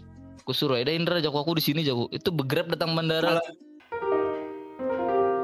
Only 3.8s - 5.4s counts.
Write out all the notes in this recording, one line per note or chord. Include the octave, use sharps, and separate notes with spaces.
A#4
G4
D#4
C4
A#4
F4
G4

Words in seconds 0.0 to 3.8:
aku suruh ada Indra jago aku di sini jago itu begrab datang bandara Malah